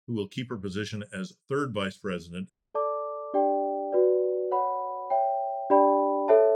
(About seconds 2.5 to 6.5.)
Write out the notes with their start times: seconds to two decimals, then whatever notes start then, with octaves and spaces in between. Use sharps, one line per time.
2.75 A4 D5 A5 D6
3.34 D4 G4 D5 G5
3.92 F#4 B4 D5
4.51 C#5 F#5 B5
5.10 C#5 E5 G5
5.70 D4 G4 D5 G5 B5
6.28 A4 C#5 E5 A5